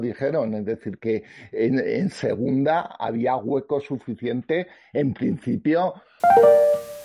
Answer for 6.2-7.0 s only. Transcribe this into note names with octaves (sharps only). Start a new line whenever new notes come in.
F5
G5
A#4
D5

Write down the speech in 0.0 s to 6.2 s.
dijeron. Es decir, que en, en segunda había hueco suficiente en principio